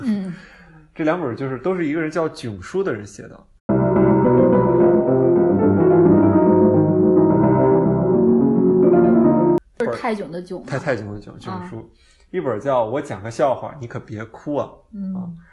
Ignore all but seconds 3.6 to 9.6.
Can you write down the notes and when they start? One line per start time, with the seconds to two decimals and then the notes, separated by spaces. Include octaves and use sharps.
3.69 C2
3.82 F#3
3.96 C2
4.10 C2
4.24 B2 B4
4.37 F#3 C5
4.52 C2 B4
4.65 F3
4.80 C#2
4.93 C#2
5.07 C3
5.22 F3
5.36 C#2
5.49 G2
5.59 A4
5.63 G2
5.76 E3 F#4
5.90 E3 F4
6.05 G2 D4
6.11 D#4
6.19 G2 E4
6.32 F#3 D#4
6.46 G#2
6.60 G#2
6.74 D#3
6.88 F#3
7.03 G#2
7.16 E3 D#4
7.30 C2
7.43 C2
7.58 C3
7.71 E3
7.85 C2
7.99 F#3
8.13 D#2
8.26 D#2
8.40 C#3
8.55 F#3
8.69 D#2
8.82 F3 D4
8.93 F4
8.96 D#2
9.04 F4
9.10 D#2 E4
9.24 D3 D#4
9.38 F3